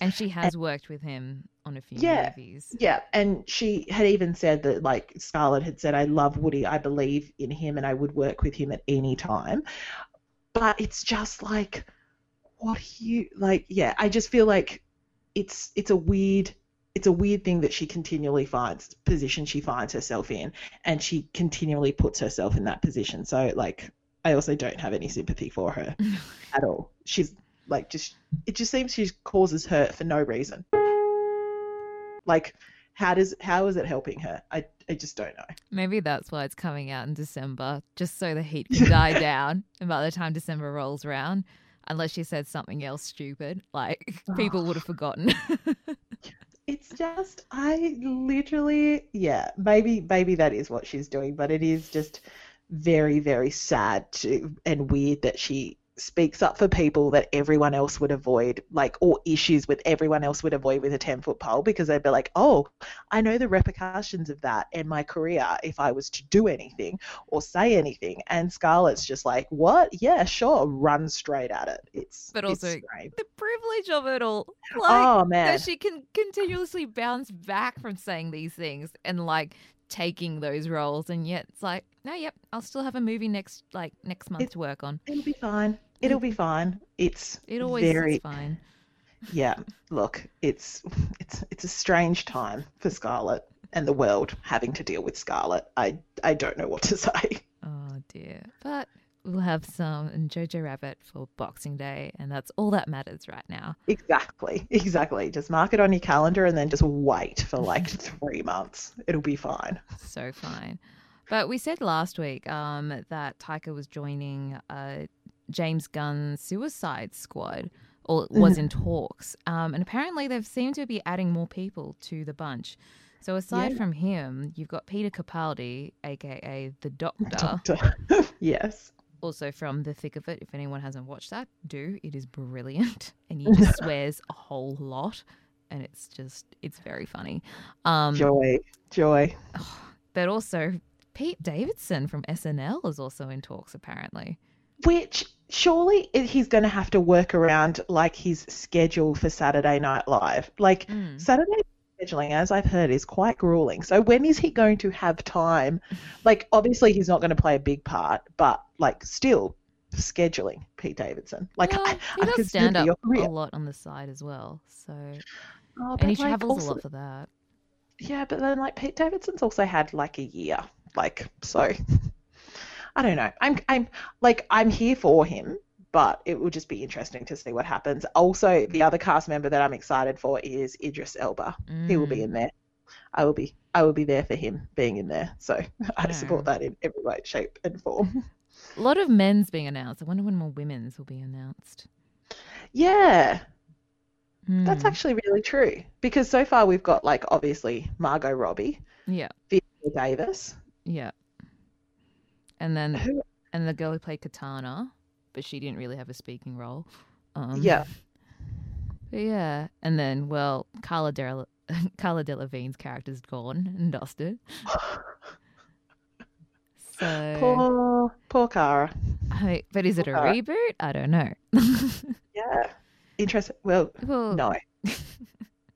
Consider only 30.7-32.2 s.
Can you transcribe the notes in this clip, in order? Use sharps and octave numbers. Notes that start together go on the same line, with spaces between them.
G#4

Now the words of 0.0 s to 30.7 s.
And she has worked with him on a few Yeah. movies. Yeah, and she had even said that, like Scarlett had said, I love Woody, I believe in him, and I would work with him at any time. But it's just like, what are you like? Yeah, I just feel like it's it's a weird it's a weird thing that she continually finds position she finds herself in, and she continually puts herself in that position. So like, I also don't have any sympathy for her at all. She's like just it just seems she causes hurt for no reason.